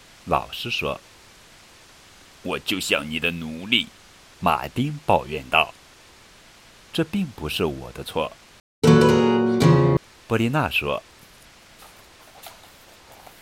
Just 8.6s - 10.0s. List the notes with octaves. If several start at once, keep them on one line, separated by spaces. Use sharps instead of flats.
A#2 F#3 A4 B4
B4
G#4 A#4
E2 C#3 F3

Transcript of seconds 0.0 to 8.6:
老师说：“我就像你的奴隶。”马丁抱怨道：“这并不是我的错。”